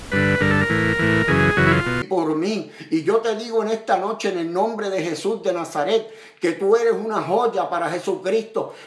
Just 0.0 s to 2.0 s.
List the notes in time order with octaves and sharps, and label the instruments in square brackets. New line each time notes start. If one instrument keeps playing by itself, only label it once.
[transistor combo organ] G2 D3 B4
G2 D3 A#4
A4
A#4
A2 E3
A2 E3
F#2 C#3 E3 G#4
F#2 C#3 E3 F#4
E4
F4
B2